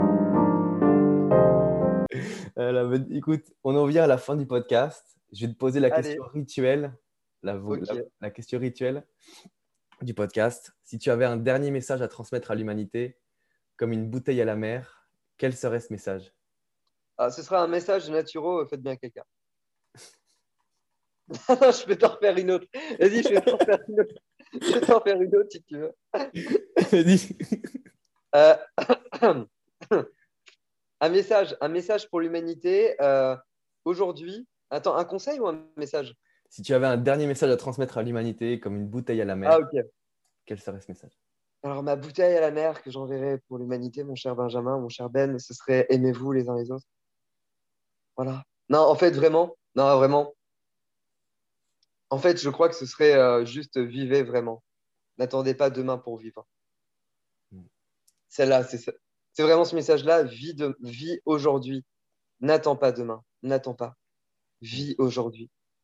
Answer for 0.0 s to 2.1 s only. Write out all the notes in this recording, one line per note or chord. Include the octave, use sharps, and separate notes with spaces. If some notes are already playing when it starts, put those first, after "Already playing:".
Already playing: G2 F3 G#3 D4 D#4
G#2 F3 A#3 D4
G2 D3 G3 D4 F4
D2 C3 F3 C5 D#5
G2 F3 C4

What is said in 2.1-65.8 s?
Voilà, bah, écoute, on en vient à la fin du podcast. Je vais te poser la Allez. question rituelle, la question rituelle du podcast. Si tu avais un dernier message à transmettre à l'humanité, comme une bouteille à la mer, quel serait ce message? Ah, ce sera un message de Naturo, faites bien caca. je peux t'en refaire une autre. Vas-y, je vais t'en faire une autre. Je vais t'en faire une autre si tu veux. Vas-y. Euh, un message, un message pour l'humanité. euh, Aujourd'hui, attends, un conseil ou un message? Si tu avais un dernier message à transmettre à l'humanité, comme une bouteille à la mer, Ah, ok. quel serait ce message? Alors, ma bouteille à la mer que j'enverrai pour l'humanité, mon cher Benjamin, mon cher Ben, ce serait aimez-vous les uns les autres. Voilà. Non, en fait, vraiment, non, vraiment. En fait, je crois que ce serait euh, juste vivez vraiment. N'attendez pas demain pour vivre. Mm. Celle-là, c'est ça. C'est vraiment ce message-là. Vis, de, vis aujourd'hui. N'attends pas demain. N'attends pas. Vis aujourd'hui.